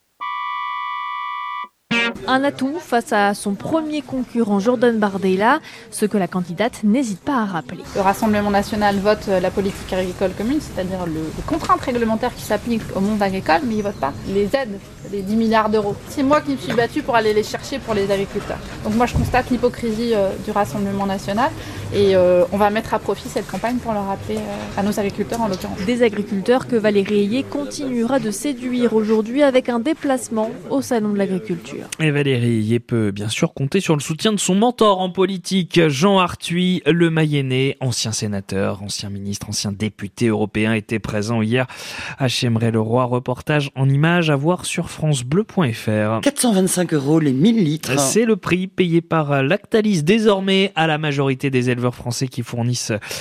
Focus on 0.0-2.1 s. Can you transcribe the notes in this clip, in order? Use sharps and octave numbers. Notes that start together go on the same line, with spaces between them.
B5 C#6 D6
F#3 G3 A#3